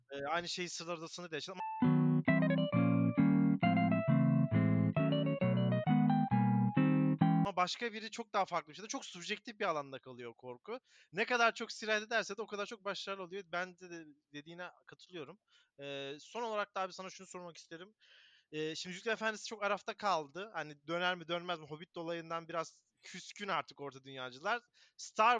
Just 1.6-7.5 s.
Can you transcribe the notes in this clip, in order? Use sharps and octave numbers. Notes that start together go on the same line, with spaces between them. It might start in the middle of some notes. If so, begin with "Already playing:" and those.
Already playing: A5
D#3 F#3 B3
E3 G3 C4 E5
D#5
C#5
D5
A#2 F3 A#3 C#4 D5
D#3 G3 A#3 C#4
A2 F3 G#3 C4 F5
F5
E5
C#3 E3 A3 C4
A2 E3 G#3 C4
D#3 F#3 A3 C#4 E5
D5
C#5
B2 F#3 A3 C#5
D5
D#5
D#3 G#3 B3 F#5
G5
B2 G3 A#3 G#5
D#3 G3 C4
E3 G#3 C#4 G5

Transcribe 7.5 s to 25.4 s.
Ama başka biri çok daha farklı bir şeyde çok subjektif bir alanda kalıyor korku. Ne kadar çok sirayet ederse de o kadar çok başarılı oluyor. Ben de dediğine katılıyorum. Ee, son olarak da abi sana şunu sormak isterim. Ee, şimdi Yüzükler Efendisi çok arafta kaldı. Hani döner mi dönmez mi Hobbit dolayından biraz küskün artık orta dünyacılar. Star